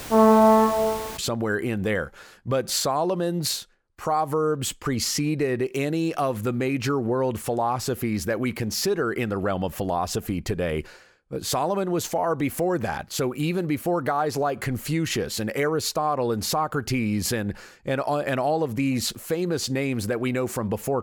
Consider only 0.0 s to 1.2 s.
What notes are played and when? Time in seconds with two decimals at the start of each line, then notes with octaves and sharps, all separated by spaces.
0.12 A3